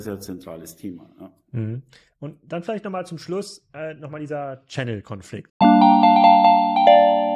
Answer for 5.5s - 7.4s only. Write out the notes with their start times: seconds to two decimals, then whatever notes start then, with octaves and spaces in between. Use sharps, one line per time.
5.61 G3 A#3 D4 F5 A5
5.81 G5 A#5
6.03 F5 A5
6.16 G5
6.24 F5 A5
6.44 F5 A5
6.76 G5
6.87 D5 F5